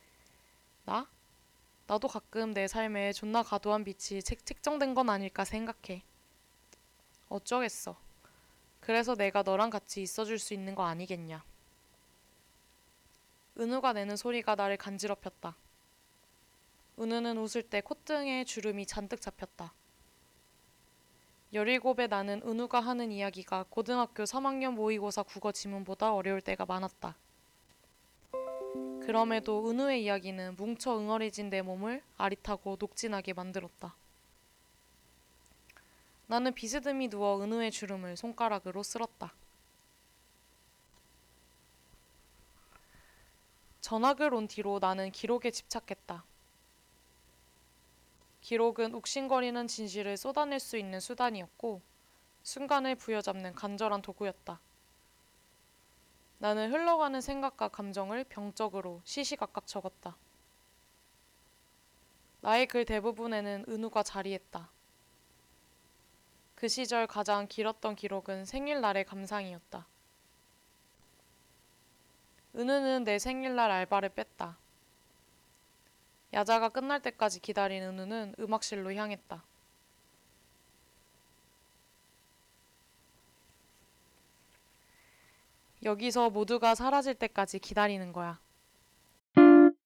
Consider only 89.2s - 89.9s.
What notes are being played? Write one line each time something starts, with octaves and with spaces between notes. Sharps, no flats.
D4 F4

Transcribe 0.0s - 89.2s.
나? 나도 가끔 내 삶에 존나 과도한 빛이 책, 책정된 건 아닐까 생각해. 어쩌겠어. 그래서 내가 너랑 같이 있어줄 수 있는 거 아니겠냐. 은우가 내는 소리가 나를 간지럽혔다. 은우는 웃을 때 콧등에 주름이 잔뜩 잡혔다. 열일곱에 나는 은우가 하는 이야기가 고등학교 3학년 모의고사 국어 지문보다 어려울 때가 많았다. 그럼에도 은우의 이야기는 뭉쳐 응어리진 내 몸을 아릿하고 녹진하게 만들었다. 나는 비스듬히 누워 은우의 주름을 손가락으로 쓸었다. 전학을 온 뒤로 나는 기록에 집착했다. 기록은 욱신거리는 진실을 쏟아낼 수 있는 수단이었고 순간을 부여잡는 간절한 도구였다. 나는 흘러가는 생각과 감정을 병적으로 시시각각 적었다. 나의 글 대부분에는 은우가 자리했다. 그 시절 가장 길었던 기록은 생일날의 감상이었다. 은우는 내 생일날 알바를 뺐다. 야자가 끝날 때까지 기다린 은우는 음악실로 향했다. 여기서 모두가 사라질 때까지 기다리는 거야.